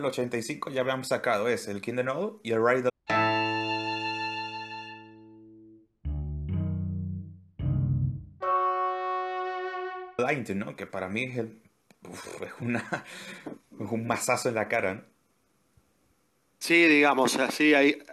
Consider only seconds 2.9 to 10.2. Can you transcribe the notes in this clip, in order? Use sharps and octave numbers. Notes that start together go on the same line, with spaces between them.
A2 E5 A5 F6
D2
F#2 D#3
F#1 C2 D3 D#3
F#4 C#5 C#6 E6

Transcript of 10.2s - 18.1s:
Lightning, ¿no? Que para mí es el es, un masazo en la cara. Sí, digamos, así, ahí,